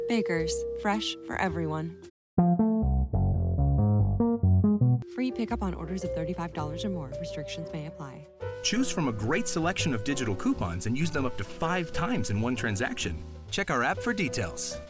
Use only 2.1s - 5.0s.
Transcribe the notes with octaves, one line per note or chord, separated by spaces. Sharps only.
F3
A3
C2
F#1
F1
C#2
G#2
G1
A#3
F#2
G#3
B2